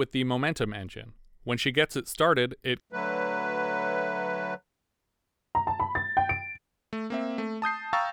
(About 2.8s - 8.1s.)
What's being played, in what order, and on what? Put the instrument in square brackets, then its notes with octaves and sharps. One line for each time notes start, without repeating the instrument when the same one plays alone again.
[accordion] D3 F#3 A3 B4
[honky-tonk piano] A#5
A5
B5
A6
G5
D7
[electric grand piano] A3
A#3 C4 E5
A3
A5 D#6 G6 C7
F5 G5 A#5 C#6 E6 A6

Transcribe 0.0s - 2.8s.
with the momentum engine. When she gets it started, it